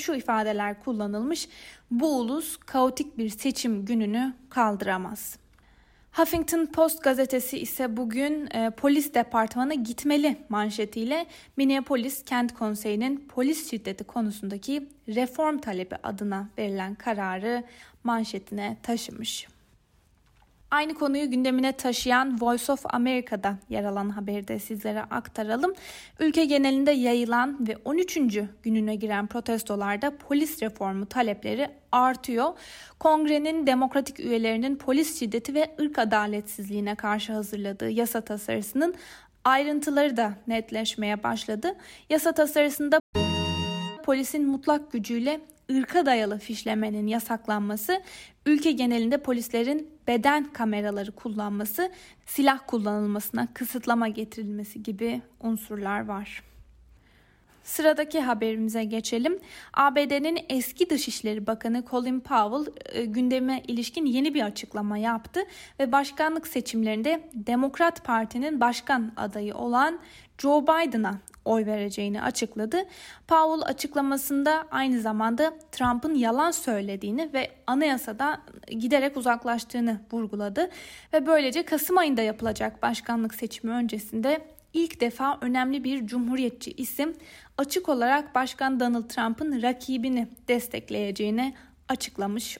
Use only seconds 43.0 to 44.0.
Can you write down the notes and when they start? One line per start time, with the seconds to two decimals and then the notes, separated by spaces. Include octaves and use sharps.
43.15 F2 E3 F3 G#3 A#5